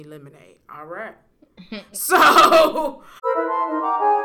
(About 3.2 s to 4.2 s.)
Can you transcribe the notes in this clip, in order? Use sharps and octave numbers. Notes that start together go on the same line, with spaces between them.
A#4 C5 B5 E6
E4 B4 E5
A5 C6
D#4 A#4 D#5
F#5 G5 A#5 D6
G#4 C#5 G5 G#5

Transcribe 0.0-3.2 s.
lemonade?" All right. so,